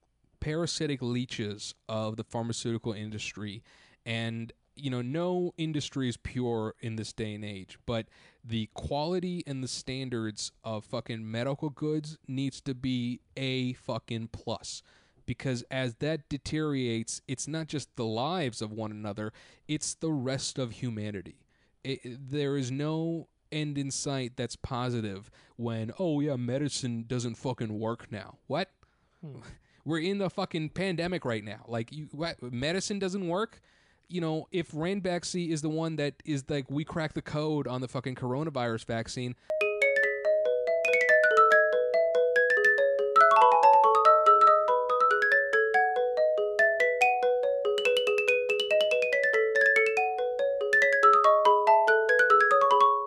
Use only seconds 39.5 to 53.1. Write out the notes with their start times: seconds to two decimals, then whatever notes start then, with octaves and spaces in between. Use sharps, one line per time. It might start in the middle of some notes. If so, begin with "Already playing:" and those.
Already playing: D#5
39.61 G#4 D#7
39.82 C#5 C#7
39.96 A6
40.03 G#4 B6
40.25 D#5
40.45 B4
40.67 E5
40.85 D#7
40.88 B4
40.93 C#7
41.01 B6
41.09 D#5 A6
41.24 F#6
41.31 A4
41.37 E6
41.51 D#5 G#6
41.73 B4
41.94 E5
42.15 B4
42.36 B4 G#6
42.50 A6
42.57 G#4
42.65 A6
42.78 C#5
42.99 G#4
43.16 E6
43.21 E5 F#6
43.31 C#6
43.36 A5
43.41 B4 B5
43.52 G#5
43.63 C#5 A5
43.73 A5
43.84 A4 C#6
43.95 D#6
44.05 D#5 E6
44.26 G#4 E6
44.41 E6
44.47 D#5 D#6
44.68 B4 B5
44.89 B4 D#6
45.01 E6
45.11 G#4 F#6
45.22 G#6
45.31 C#5 A6
45.53 A4 G#6
45.74 F#5 G#6
45.96 B4
46.17 D#5
46.38 G#4
46.59 E5 A6
46.80 B4 B6
47.01 F#5 D#7
47.23 B4
47.43 C#5
47.65 G#4
47.78 F#7
47.85 B4 E7
47.97 F#7
48.07 G#4 E7
48.18 E7
48.28 B4 D#7
48.49 G#4 E7
48.60 F#7
48.71 D#5 E7
48.81 F#7
48.91 B4 E7
49.02 D#7
49.12 C#5 B6
49.24 A6
49.33 A4 B6
49.55 C#5 A6
49.61 G#6
49.66 A6
49.76 A4 C#7
49.86 E7
49.97 F#5 D#7
50.18 B4
50.39 C#5
50.61 G#4
50.73 A6
50.82 C#5 B6
50.93 G#6
51.03 G#4 E6
51.13 D#6
51.24 D#5 C#6
51.45 G#4 B5
51.67 E5 A5
51.88 A4 F#6
52.09 B4 G#6
52.19 F#6
52.30 G#4 E6
52.41 G#6
52.51 C#5 D#6
52.61 C#6
52.71 G#4 B5
52.81 C#6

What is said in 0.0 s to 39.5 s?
parasitic leeches of the pharmaceutical industry. And you know no industry is pure in this day and age but the quality and the standards of fucking medical goods needs to be a fucking plus. Because as that deteriorates it's not just the lives of one another it's the rest of humanity. It, there is no end in sight that's positive when oh yeah medicine doesn't fucking work now. What? Hmm. We're in the fucking pandemic right now. Like you what, medicine doesn't work? You know if ranbaxy is the one that is like we crack the code on the fucking coronavirus vaccine